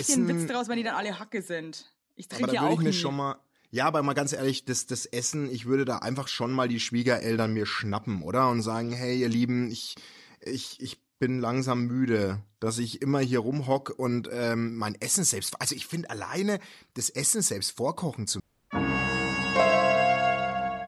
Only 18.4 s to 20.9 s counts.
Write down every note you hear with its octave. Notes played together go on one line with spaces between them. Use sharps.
F#1 C2 F#2 C#5
C5 E5 F5